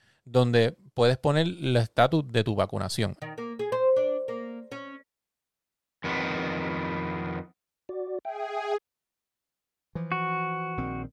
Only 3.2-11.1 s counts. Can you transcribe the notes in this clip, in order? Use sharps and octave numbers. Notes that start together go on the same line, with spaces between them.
D#3
A#3
G#4
C5
D4
A#3
C#4
F2 D#3 B3
F#4 D5
G#4 E5 G5
E3 F3
F#4
A#1 D#3 C4